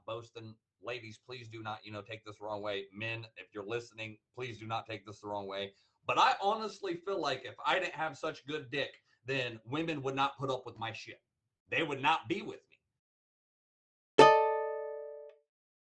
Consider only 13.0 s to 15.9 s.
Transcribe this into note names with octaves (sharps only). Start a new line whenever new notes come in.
A4 D5 D#5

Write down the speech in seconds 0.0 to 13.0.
boasting ladies please do not you know take this the wrong way. Men if you're listening please do not take this the wrong way. But I honestly feel like if I didn't have such good dick then women would not put up with my shit they would not be with me